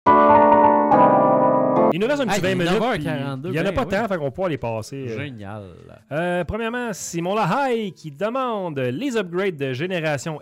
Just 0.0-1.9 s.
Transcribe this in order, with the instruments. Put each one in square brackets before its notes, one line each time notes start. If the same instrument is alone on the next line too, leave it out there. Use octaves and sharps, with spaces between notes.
[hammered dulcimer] A3 D4 F#4 [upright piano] B5
[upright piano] A5
A#5
A#5
A5
[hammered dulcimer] C3 D#3 G3 B3 [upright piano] G#5
[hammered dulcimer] F3 A3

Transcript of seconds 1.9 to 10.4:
Il nous reste un petit il est 20 minutes. 9h42, puis Il n'y en a ben pas oui. tant, fait qu'on pouvoir les passer. euh. génial. Euh, premièrement, Simon Lahaye qui demande les upgrades de génération.